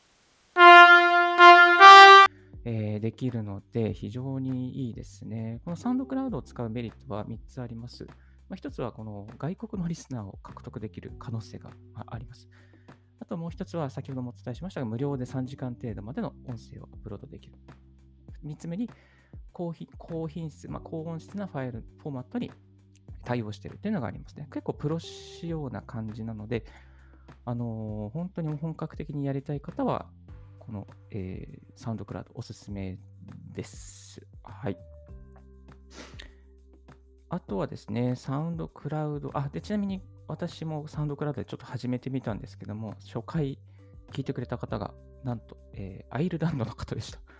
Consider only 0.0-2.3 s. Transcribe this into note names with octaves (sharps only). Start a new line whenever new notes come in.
F4
F4
G4